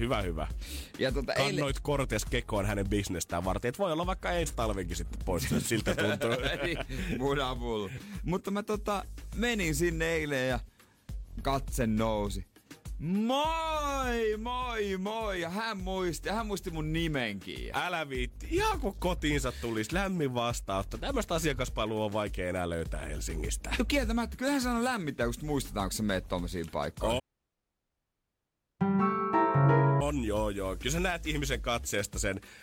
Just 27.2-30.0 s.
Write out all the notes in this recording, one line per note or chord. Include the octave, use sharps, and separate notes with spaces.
G3
A3 G4 C#6 E6
E4 G4 A4 C5 A#5
C#3
E4 G#4 A#4 B4